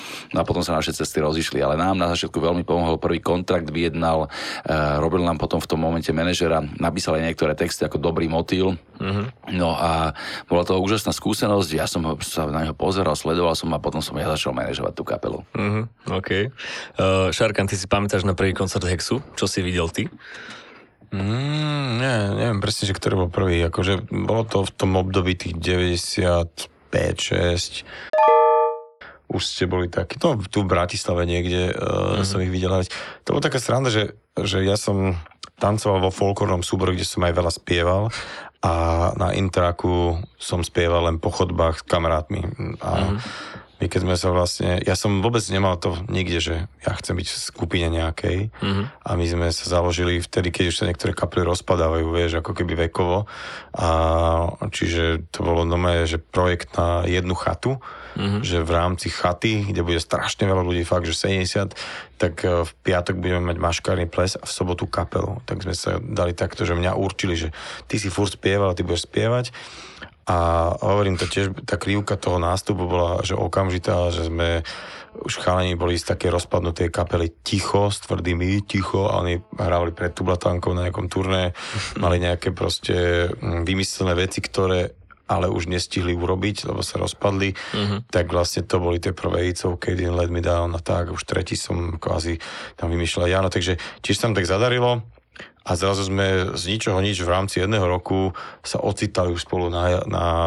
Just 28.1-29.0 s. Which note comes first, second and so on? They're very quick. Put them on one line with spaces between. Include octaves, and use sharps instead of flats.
D#5 A5 D6 A#4